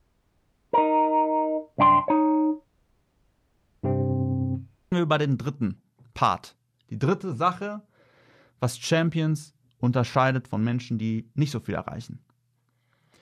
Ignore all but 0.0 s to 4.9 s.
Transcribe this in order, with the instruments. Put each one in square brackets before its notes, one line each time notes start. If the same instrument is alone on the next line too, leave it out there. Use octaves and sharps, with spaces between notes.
[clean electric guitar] D#4 A#4
C2 F#2 D4 G5 C6
D#4 C#5
[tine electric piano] G2 C3 C4